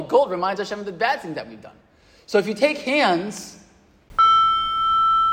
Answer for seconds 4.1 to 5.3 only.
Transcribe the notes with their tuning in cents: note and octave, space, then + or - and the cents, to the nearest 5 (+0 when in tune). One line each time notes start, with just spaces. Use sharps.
E6 +15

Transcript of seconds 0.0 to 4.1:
The gold reminds Hashem of the bad things that we've done. So if you take hands